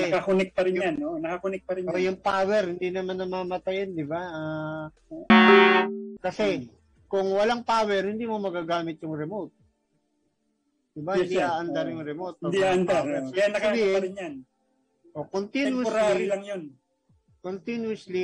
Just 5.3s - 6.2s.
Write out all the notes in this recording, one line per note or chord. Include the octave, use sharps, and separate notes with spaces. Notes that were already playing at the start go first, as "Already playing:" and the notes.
Already playing: D#3 F#3 A3
G4